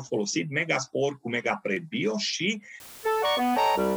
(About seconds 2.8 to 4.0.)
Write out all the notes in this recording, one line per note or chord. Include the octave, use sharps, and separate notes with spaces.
A4
D5 F#5 A#5 C#6
B3
A4 C#5 D#5 G5 A#5
C2 G3